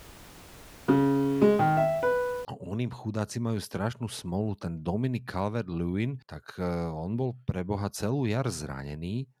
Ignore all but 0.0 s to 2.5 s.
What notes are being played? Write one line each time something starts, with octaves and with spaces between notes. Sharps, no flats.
C#3
G#3
D#3
E5
B4